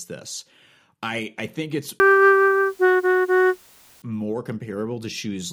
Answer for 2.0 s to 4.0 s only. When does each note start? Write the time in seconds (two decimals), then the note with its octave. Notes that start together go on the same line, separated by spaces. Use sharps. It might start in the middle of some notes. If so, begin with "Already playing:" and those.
Already playing: G4
2.80 F#4
3.03 F#4
3.28 F#4